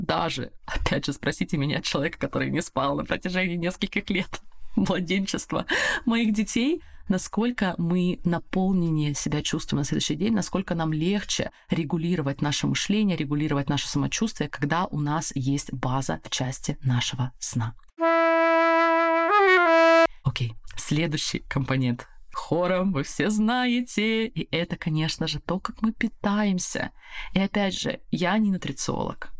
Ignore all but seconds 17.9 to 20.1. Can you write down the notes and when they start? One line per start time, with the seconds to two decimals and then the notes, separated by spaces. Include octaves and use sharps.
17.99 E4
19.29 G#4
19.39 G4
19.47 F#4
19.57 F4
19.65 E4